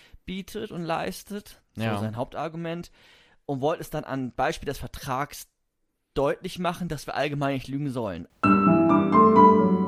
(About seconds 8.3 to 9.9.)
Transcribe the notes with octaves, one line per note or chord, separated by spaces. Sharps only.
G2 E6
E3
G2 D6
A3 C6
G2 B5
F#3